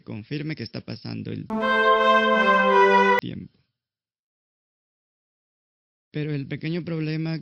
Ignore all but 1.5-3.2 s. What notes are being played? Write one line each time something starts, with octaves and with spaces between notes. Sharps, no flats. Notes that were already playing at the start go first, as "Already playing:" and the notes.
Already playing: A3
C5
C5
G3 C5
B4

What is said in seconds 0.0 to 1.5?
confirme que está pasando el